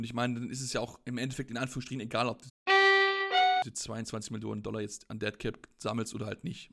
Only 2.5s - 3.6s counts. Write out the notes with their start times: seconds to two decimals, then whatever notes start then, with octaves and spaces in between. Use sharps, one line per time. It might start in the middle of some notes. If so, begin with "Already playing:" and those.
2.67 G4
3.32 F#5